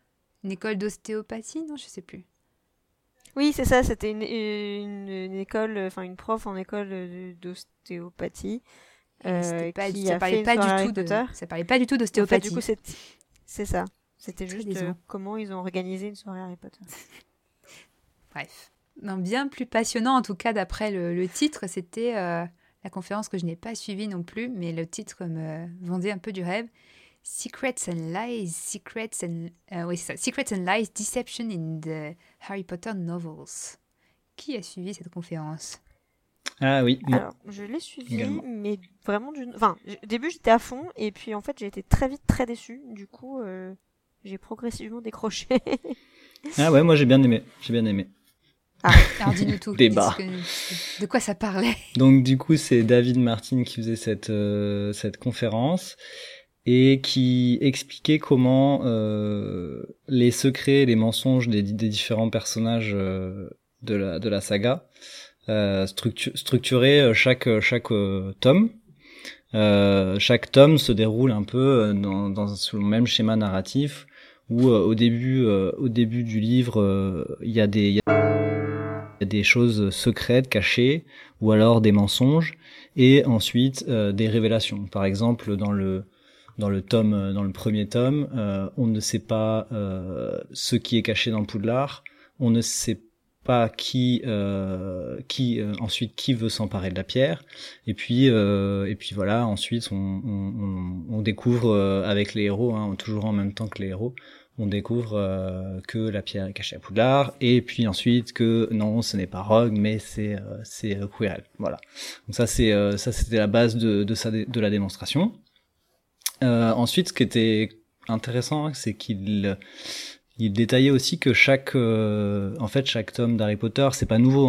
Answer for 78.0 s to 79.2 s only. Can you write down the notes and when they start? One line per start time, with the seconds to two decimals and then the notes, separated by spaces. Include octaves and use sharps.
78.07 G#2 D3 E5 F6 C#7